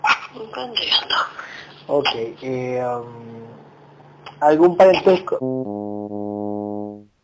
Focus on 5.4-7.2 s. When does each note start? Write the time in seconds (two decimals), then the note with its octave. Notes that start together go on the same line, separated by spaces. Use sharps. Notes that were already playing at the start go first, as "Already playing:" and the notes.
Already playing: C3
5.65 G#2
6.10 G#2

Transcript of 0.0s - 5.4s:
Van llegando. Ok. Eh, um, ¿Algún parentesco?